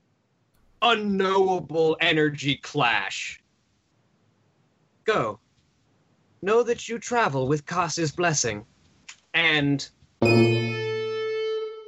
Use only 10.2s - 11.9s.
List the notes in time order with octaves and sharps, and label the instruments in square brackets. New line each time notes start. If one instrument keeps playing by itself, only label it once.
[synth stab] A#2 D#7 [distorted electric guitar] A4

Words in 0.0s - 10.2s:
unknowable energy clash. Go. Know that you travel with Khas's blessing. And